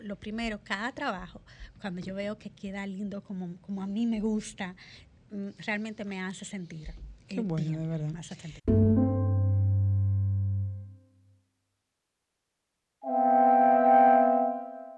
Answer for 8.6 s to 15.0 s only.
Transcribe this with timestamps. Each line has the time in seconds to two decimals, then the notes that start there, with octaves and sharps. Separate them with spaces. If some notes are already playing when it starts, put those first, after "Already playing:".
8.68 G2 A3
8.96 C4
13.04 B3 C4 E5 F5 G5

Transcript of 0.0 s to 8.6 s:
lo primero, cada trabajo, cuando yo veo que queda lindo como, como a mí me gusta, mm, realmente me hace sentir. Qué bueno, de verdad.